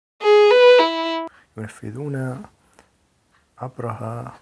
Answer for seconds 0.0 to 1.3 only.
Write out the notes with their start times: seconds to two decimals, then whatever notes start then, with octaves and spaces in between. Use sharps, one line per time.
0.22 G#4
0.51 B4
0.79 E4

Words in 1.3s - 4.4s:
ينفذون عبرها